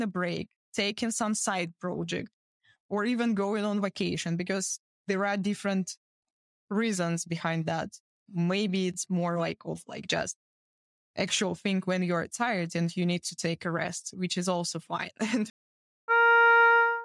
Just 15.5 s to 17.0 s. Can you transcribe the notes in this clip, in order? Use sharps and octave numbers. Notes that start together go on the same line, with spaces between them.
A#4